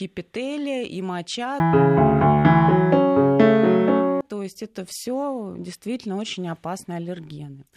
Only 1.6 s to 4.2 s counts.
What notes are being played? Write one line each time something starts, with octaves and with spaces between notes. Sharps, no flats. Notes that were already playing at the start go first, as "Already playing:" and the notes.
Already playing: E3
C#3
D2
D2
E3
F#3
C#4
C#3
A3
F#3
C#4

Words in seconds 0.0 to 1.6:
эпителия, и моча.